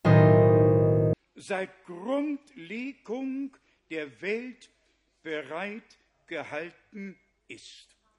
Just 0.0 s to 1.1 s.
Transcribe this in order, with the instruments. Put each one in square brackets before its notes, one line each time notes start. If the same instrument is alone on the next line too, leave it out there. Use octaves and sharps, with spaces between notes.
[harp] B1 A2 D#3 C5 D#5